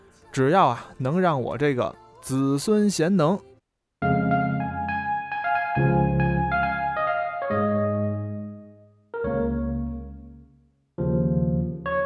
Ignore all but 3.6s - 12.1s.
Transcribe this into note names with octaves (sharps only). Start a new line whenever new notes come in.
F2 C#3 G#3 F5
F5
G#5
G#5
G#5
F5
G#5
C#2 C#3 F3 G#5
G#5
F5
G#5
D#5
F5
C#5
G#2 G#3 D#5
A#4
C#2 C#3 A#3 C#5
D#2 C#3 F3
C#5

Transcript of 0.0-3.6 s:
只要啊能让我这个子孙贤能，